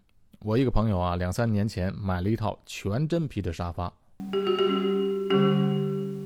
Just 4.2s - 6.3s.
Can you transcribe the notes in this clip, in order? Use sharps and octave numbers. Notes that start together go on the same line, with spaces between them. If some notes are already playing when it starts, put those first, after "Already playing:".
Already playing: G3 C#4
G4
F#4
G4
G3 C#4
D3 G3 C#4 G4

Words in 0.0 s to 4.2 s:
我一个朋友啊，两三年前买了一套全真皮的沙发，